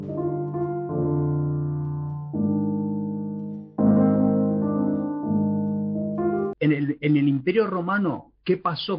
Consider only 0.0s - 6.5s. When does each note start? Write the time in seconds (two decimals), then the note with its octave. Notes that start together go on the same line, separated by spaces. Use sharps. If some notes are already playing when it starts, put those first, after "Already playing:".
Already playing: G2 D3
0.08 D#4
0.17 F4
0.54 F4
0.89 F2 D3
2.33 G#2 D#3 D4
3.78 G#2 D#3 C4
3.86 A#3
3.96 C4
4.15 C4
4.50 D#4
4.62 D4
4.75 C4
4.87 D4
5.23 G#2 D#3
5.95 D#4
6.18 F4
6.32 G4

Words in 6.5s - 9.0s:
en el, en el Imperio Romano, ¿qué pasó